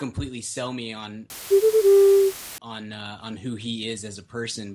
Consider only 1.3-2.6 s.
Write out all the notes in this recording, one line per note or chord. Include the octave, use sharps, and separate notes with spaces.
G4
A4
A4
G4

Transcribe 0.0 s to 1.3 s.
completely sell me on